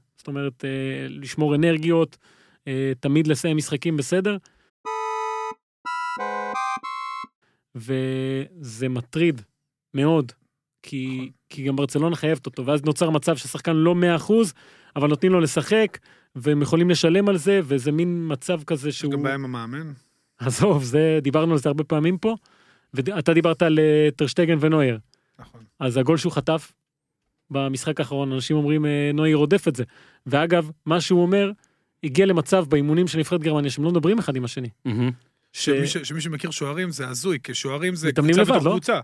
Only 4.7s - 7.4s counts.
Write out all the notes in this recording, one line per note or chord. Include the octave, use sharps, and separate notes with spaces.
A4 B5 D#6
B5 E6 F6
G#3 B4 C5 F#5
G5 C6 D6 D#6
C6 C#6 E6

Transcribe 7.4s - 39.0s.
וזה מטריד מאוד, כי, נכון. כי גם ברצלונה חייבת אותו, ואז נוצר מצב ששחקן לא 100%, אבל נותנים לו לשחק, והם יכולים לשלם על זה, וזה מין מצב כזה יש שהוא... גם בעיה עם המאמן. עזוב, זה, דיברנו על זה הרבה פעמים פה, ואתה דיברת על אה, טרשטגן ונויר. נכון. אז הגול שהוא חטף במשחק האחרון, אנשים אומרים אה, נויר רודף את זה. ואגב, מה שהוא אומר, הגיע למצב באימונים של נבחרת גרמניה שהם לא מדברים אחד עם השני. מהמם. שמי ש- שמי שמכיר שוערים זה הזוי, כי שוערים זה קבוצה לבד, בתוך לא? קבוצה.